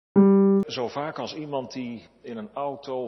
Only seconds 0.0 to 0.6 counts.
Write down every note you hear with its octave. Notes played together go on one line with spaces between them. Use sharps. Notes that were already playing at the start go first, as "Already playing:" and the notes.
G3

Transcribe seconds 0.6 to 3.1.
zo vaak als iemand die in een auto